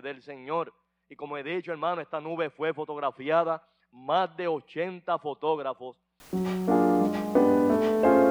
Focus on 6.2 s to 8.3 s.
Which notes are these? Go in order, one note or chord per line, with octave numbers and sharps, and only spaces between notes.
F#3
A#3 D4 F4 G#4
G#3
B3 D4 G4 B4
A3
C#4 F4 G#4 C5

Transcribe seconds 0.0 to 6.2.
del Señor. Y como he dicho, hermano, esta nube fue fotografiada. Más de 80 fotógrafos